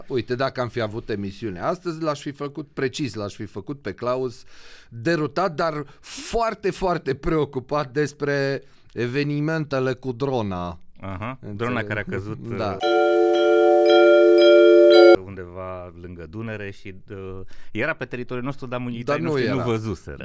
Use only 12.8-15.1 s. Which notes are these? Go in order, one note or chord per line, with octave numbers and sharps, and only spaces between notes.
F4 A4 D5 F#5
F4 A4 D5 F#5
F4 A4 D5
F4 A4 D5
F4 A4 C#5 F#5